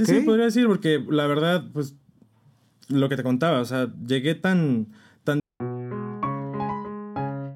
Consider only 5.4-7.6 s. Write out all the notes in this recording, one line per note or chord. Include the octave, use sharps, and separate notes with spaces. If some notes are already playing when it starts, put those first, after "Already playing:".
B2
G#3
C#3 C#6
G#3
G#5
B5
G#3
C#3 G#5